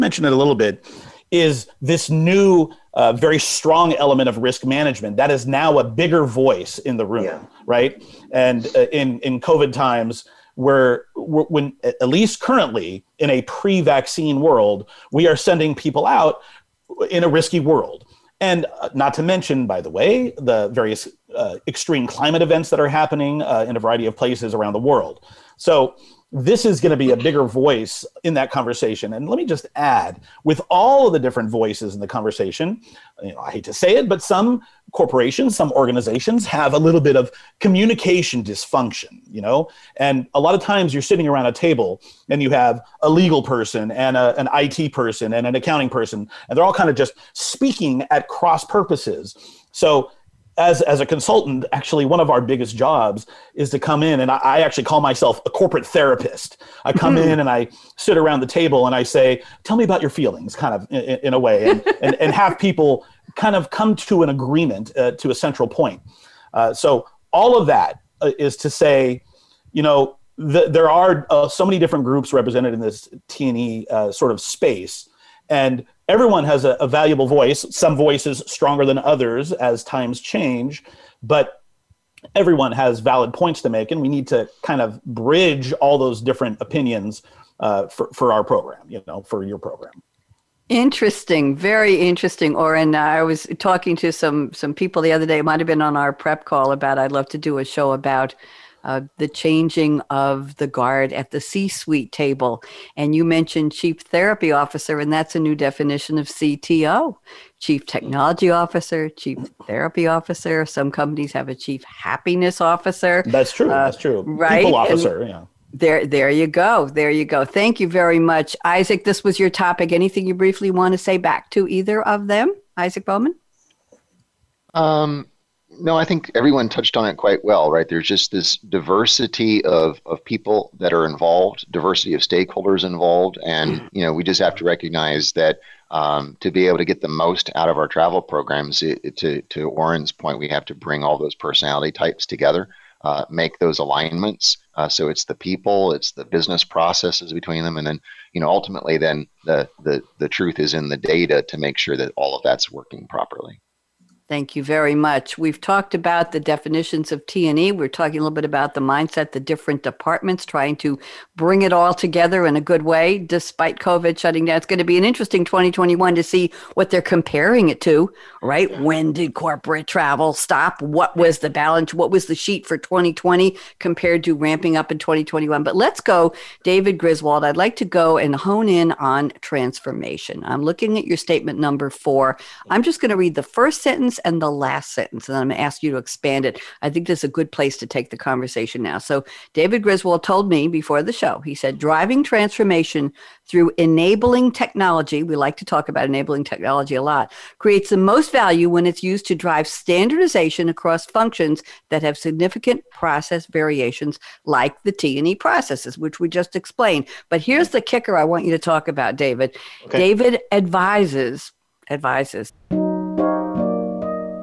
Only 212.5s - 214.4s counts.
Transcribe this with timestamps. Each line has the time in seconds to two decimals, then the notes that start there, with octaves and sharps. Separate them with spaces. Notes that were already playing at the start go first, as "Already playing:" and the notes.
212.71 F#3 D#4
213.18 D#4 G4 C5 C#5 F5
213.55 F#3 A#3 D5
214.02 D#5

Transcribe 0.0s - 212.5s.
mentioned it a little bit is this new, uh, very strong element of risk management that is now a bigger voice in the room, yeah. right? And uh, in in COVID times, where when at least currently in a pre-vaccine world, we are sending people out in a risky world. And uh, not to mention, by the way, the various uh, extreme climate events that are happening uh, in a variety of places around the world. So this is going to be a bigger voice in that conversation. And let me just add, with all of the different voices in the conversation, you know, I hate to say it, but some corporations, some organizations have a little bit of communication dysfunction, you know? And a lot of times you're sitting around a table and you have a legal person and a, an IT person and an accounting person, and they're all kind of just speaking at cross purposes. So as as a consultant, actually one of our biggest jobs is to come in and I, I actually call myself a corporate therapist. I come mm-hmm. in and I sit around the table and I say, "Tell me about your feelings," kind of in, in a way, and, and, and have people kind of come to an agreement uh, to a central point. Uh, so all of that uh, is to say, you know, the, there are uh, so many different groups represented in this T and E uh, sort of space, and everyone has a, a valuable voice. Some voices stronger than others as times change, but everyone has valid points to make, and we need to kind of bridge all those different opinions uh, for for our program. You know, for your program. Interesting, very interesting. Oren, I was talking to some some people the other day. It might have been on our prep call about. I'd love to do a show about uh, the changing of the guard at the C suite table. And you mentioned chief therapy officer, and that's a new definition of CTO chief technology officer, chief therapy officer. Some companies have a chief happiness officer. That's true. Uh, that's true. Right. People officer, and, yeah. There, there you go. There you go. Thank you very much, Isaac. This was your topic. Anything you briefly want to say back to either of them, Isaac Bowman? Um, no, I think everyone touched on it quite well, right? There's just this diversity of, of people that are involved, diversity of stakeholders involved, and mm-hmm. you know we just have to recognize that um, to be able to get the most out of our travel programs. It, it, to to Oren's point, we have to bring all those personality types together, uh, make those alignments. Uh, so it's the people, it's the business processes between them, and then you know ultimately, then the the the truth is in the data to make sure that all of that's working properly. Thank you very much. We've talked about the definitions of T&E. We're talking a little bit about the mindset, the different departments trying to bring it all together in a good way despite COVID shutting down. It's going to be an interesting 2021 to see what they're comparing it to, right? When did corporate travel stop? What was the balance? What was the sheet for 2020 compared to ramping up in 2021? But let's go, David Griswold. I'd like to go and hone in on transformation. I'm looking at your statement number 4. I'm just going to read the first sentence sentence and the last sentence. And I'm going to ask you to expand it. I think this is a good place to take the conversation now. So, David Griswold told me before the show, he said, driving transformation through enabling technology, we like to talk about enabling technology a lot, creates the most value when it's used to drive standardization across functions that have significant process variations like the T&E processes, which we just explained. But here's the kicker I want you to talk about, David. Okay. David advises advises,